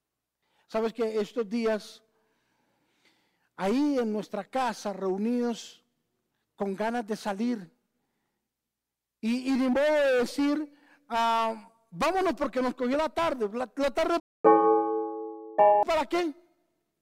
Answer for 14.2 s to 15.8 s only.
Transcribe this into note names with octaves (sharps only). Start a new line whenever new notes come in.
E4 A4 C#5 G#5 C#6
G#4 D#5 G#5 B5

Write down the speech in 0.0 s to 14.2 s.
Sabes que estos días, ahí en nuestra casa, reunidos con ganas de salir, y, de modo de decir, ah, vámonos porque nos cogió la tarde. ¿La, ¿La tarde